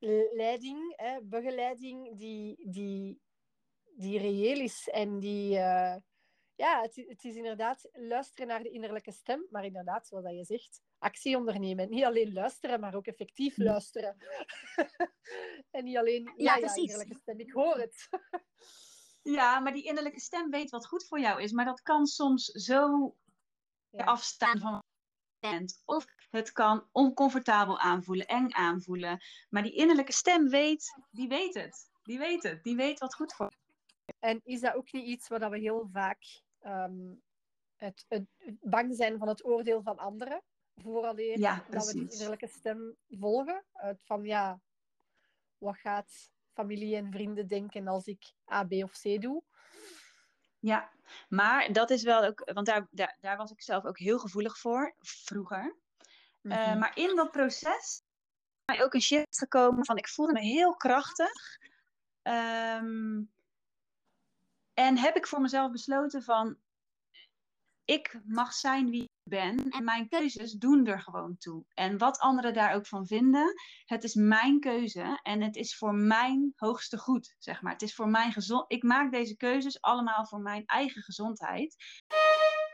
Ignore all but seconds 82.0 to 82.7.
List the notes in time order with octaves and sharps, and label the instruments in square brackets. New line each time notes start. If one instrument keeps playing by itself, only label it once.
[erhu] D#5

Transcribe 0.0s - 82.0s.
leiding, hè, begeleiding, die, die, die reëel is en die. Uh, ja, het, het, is inderdaad luisteren naar de innerlijke stem, maar inderdaad, zoals je zegt, actie ondernemen. Niet alleen luisteren, maar ook effectief luisteren. en niet alleen, ja, ja, ja innerlijke stem, ik hoor het. ja, maar die innerlijke stem weet wat goed voor jou is, maar dat kan soms zo ja. afstaan van of het kan oncomfortabel aanvoelen, eng aanvoelen. Maar die innerlijke stem weet, die weet het. Die weet het. Die weet wat goed voor En is dat ook niet iets waar we heel vaak um, het, het, bang zijn van het oordeel van anderen? Vooraleer ja, dat we die innerlijke stem volgen. Van ja, wat gaat familie en vrienden denken als ik A, B of C doe? Ja, maar dat is wel ook, want daar, daar, daar was ik zelf ook heel gevoelig voor, vroeger. Eh, mhm. maar in dat proces is mij ook een shift gekomen van ik voelde me heel krachtig. Um, en heb ik voor mezelf besloten van ik mag zijn wie ben en mijn keuzes doen er gewoon toe. En wat anderen daar ook van vinden, het is mijn keuze en het is voor mijn hoogste goed, zeg maar. Het is voor mijn gezond. Ik maak deze keuzes allemaal voor mijn eigen gezondheid.